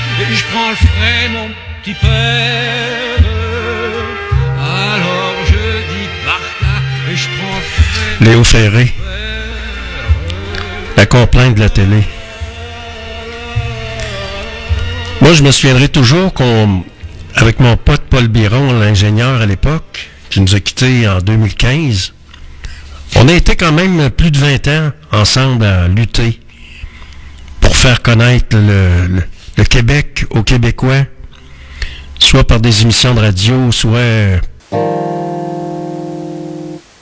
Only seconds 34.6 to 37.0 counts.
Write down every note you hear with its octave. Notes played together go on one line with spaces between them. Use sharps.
D#3 F3 G3